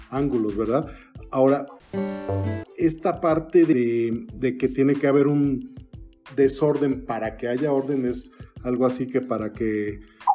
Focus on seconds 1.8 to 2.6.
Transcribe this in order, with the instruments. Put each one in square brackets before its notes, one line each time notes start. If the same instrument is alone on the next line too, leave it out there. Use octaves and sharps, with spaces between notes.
[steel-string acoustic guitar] G3 D4 C#5
[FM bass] G2
[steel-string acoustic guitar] A3 E4